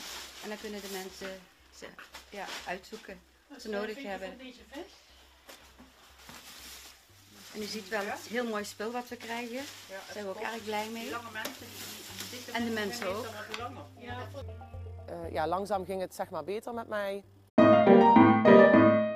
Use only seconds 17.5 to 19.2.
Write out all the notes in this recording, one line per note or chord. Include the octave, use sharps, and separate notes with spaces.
A2 D#5
F5
G3 A#3 G5
A#5
A2 G5
G3 A#3 D#5
D5
A2 D#5